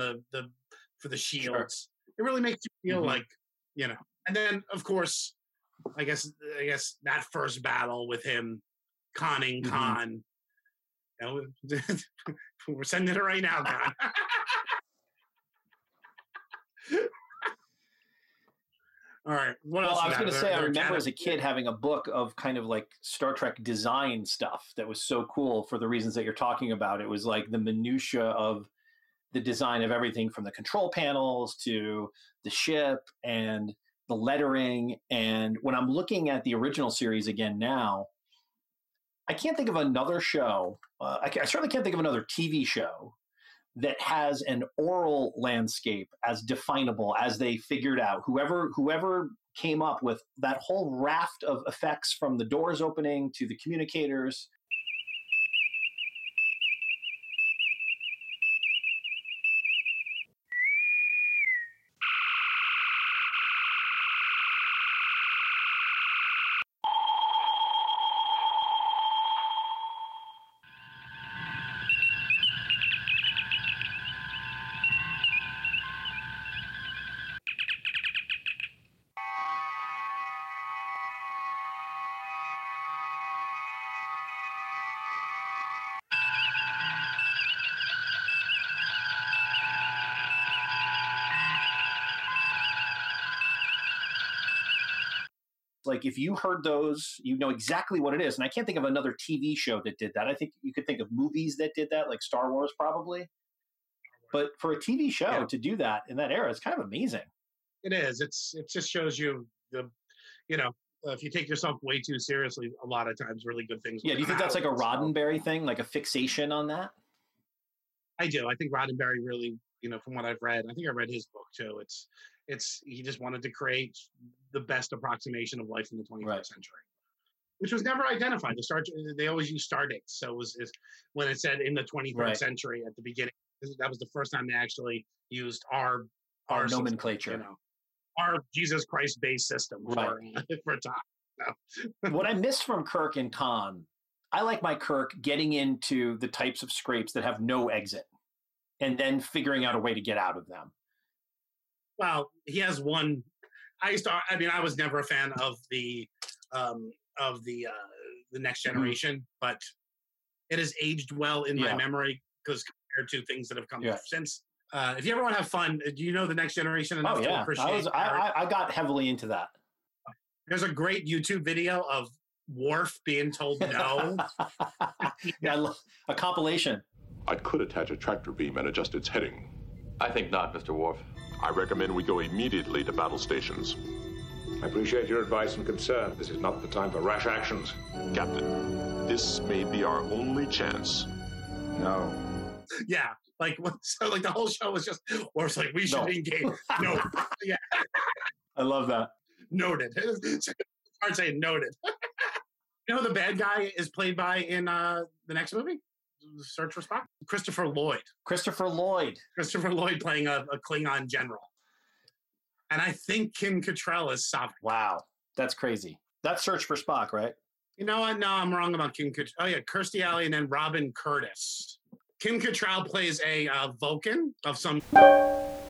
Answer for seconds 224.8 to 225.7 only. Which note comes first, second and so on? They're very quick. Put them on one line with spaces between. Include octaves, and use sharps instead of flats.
D4 G5 D#5 C#5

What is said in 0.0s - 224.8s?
the the for the shields. It really makes you feel Mhm. like you know. And then of course i guess i guess that first battle with him conning Mhm. khan. You know, we're sending it right now khan All right. Well? I was going to say, I remember as a kid having a book of kind of like Star Trek design stuff that was so cool for the reasons that you're talking about. It was like the minutia of the design of everything from the control panels to the ship and the lettering. And when I'm looking at the original series again now, I can't think of another show. Uh, I, I certainly can't think of another TV show that has an oral landscape as definable as they figured out. Whoever whoever came up with that whole raft of effects from the doors opening to the communicators. Like if you heard those, you know exactly what it is. And I can't think of another TV show that did that. I think you could think of movies that did that, like Star Wars, probably. But for a TV show to do that in that era, it's kind of amazing. It is. It's it just shows you the, you know, if you take yourself way too seriously, a lot of times really good things. will Yeah, do you think that's like a Roddenberry thing, like a fixation on that? I do. I think Roddenberry really, you know, from what I've read, I think I read his book too. It's it's he just wanted to create the best approximation of life in the 21st century, which was never identified. The start they always use star dates, so it was is when it said in the 23rd Right. century at the beginning. That was the first time they actually used our Our system, nomenclature. you know, our Jesus Christ based system for uh, for time. No. what I miss from Kirk and Khan, I like my Kirk getting into the types of scrapes that have no exit and then figuring out a way to get out of them. Well, he has one. I used to. I mean, I was never a fan of the um, of the uh, the next Mm-hmm. generation, but it has aged well in Yeah. my memory because compared to things that have come Yeah. since. Uh, if you ever want to have fun, do you know the next generation enough Oh to yeah, appreciate? I was I, I, I got heavily into that. There's a great YouTube video of Worf being told no. yeah, a compilation. I could attach a tractor beam and adjust its heading. I think not, Mr. Worf. I recommend we go immediately to battle stations. I appreciate your advice and concern. This is not the time for rash actions. Captain, this may be our only chance. No. yeah, like so, like the whole show was just Worf's like we should No. engage. No, yeah, I love that. noted. It's hard saying noted. you know who the bad guy is played by in uh, the next movie? Search for Spock. Christopher Lloyd. Christopher Lloyd. Christopher Lloyd playing a, a Klingon general. And I think Kim Cattrall is Saavik. Wow, that's crazy. That's Search for Spock, right? You know what? No, I'm wrong about Kim Cattrall. Oh yeah, Kirstie Alley and then Robin Curtis. Kim Cattrall plays a uh, Vulcan of some